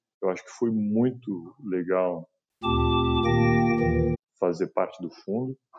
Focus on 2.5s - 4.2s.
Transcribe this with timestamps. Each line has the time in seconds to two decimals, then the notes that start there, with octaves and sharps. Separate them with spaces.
2.64 D2 A#2 C4 G4 A5 D6
3.25 A#2 D#3 A#3 G4 G5 A#6
3.80 D#2 A#2 D#3 E3